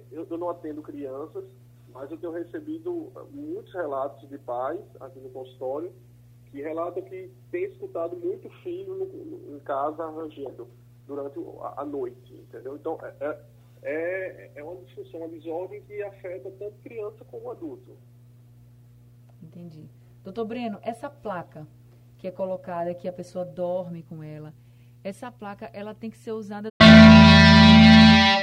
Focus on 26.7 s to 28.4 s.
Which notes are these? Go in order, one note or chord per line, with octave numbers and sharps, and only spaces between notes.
F2 E3 G3 A3 F6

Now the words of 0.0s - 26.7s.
eu, eu não atendo crianças, mas eu tenho recebido muitos relatos de pais aqui no consultório que relata que tem escutado muito filho no, no, em casa rangendo durante a, a, noite, entendeu? Então, é, é, é, é uma disfunção, uma desordem que afeta tanto criança como adulto. Entendi. Doutor Breno, essa placa que é colocada, que a pessoa dorme com ela, essa placa, ela tem que ser usada